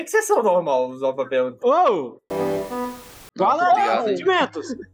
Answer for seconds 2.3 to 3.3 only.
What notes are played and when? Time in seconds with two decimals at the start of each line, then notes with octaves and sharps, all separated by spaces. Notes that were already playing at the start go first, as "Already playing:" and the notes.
Already playing: G2 E3 G3
2.39 B3
2.70 B3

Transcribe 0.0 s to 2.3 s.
que vocês são normal, só pra perguntar? Ô!